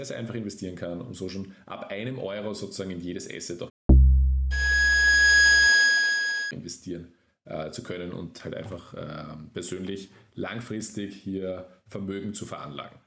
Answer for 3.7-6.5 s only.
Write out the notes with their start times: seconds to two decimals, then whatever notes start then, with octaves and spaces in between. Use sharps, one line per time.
3.89 C2
4.57 G#6